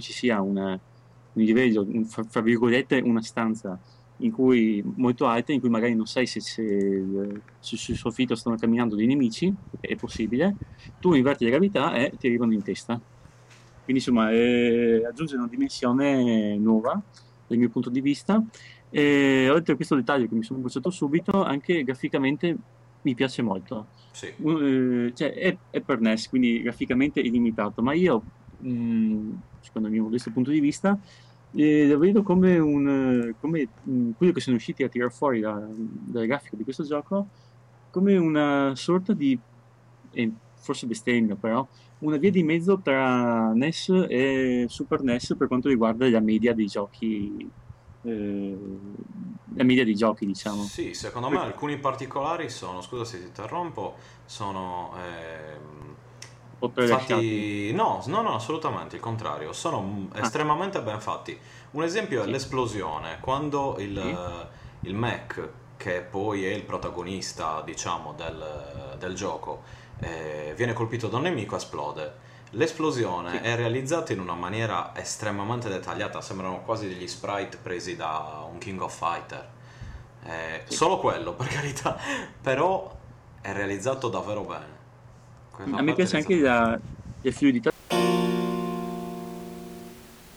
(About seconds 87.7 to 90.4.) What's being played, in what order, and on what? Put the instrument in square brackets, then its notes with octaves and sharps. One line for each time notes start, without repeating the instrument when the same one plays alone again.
[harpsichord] F3 A#3 D4 F4 F#4